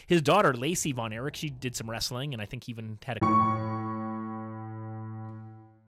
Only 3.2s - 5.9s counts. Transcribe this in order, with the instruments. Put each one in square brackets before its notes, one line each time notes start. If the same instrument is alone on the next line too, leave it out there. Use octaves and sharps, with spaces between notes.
[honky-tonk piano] A2 C#6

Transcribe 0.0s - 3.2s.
His daughter Lacey Von Erich, she did some wrestling, and I think even had a